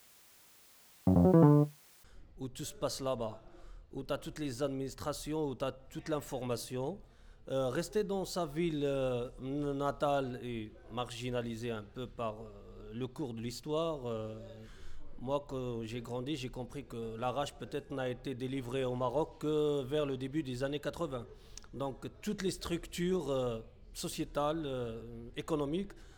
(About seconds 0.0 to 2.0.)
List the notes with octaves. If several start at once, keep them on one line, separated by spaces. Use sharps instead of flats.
F#2
F2
F#3
E3
D3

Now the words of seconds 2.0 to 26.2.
où tout se passe là-bas, où tu as toutes les administrations, où tu as toute l'information, euh, rester dans sa ville euh, natale et marginalisé un peu par euh, le cours de l'histoire, moi, quand j'ai grandi, j'ai compris que l'arrache peut-être n'a été délivrée au Maroc que vers le début des années 80. Donc toutes les structures sociétales, économiques,